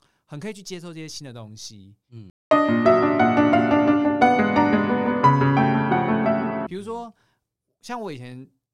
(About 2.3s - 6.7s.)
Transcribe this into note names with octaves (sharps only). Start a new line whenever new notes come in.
D4 D#5
A#2
F#3 E5
D4
A#2 F#5
D4
A#2 F5
D4
D4
D4
B3 F#5
G#3
D4 A#5
G#3
B3
B3
C#3 B5
C#3
A3 G5
A3
F3 F#5
A3
A3 E5
A3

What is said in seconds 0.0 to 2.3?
很可以去接受这些新的东西，嗯。